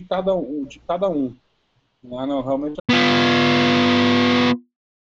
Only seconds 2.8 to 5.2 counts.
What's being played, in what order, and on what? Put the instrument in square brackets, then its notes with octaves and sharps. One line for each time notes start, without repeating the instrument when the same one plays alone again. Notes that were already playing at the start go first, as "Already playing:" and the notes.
[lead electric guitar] B3 F4